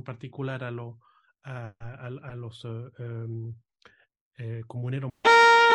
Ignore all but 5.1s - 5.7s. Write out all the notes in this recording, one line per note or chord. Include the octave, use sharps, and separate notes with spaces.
A#4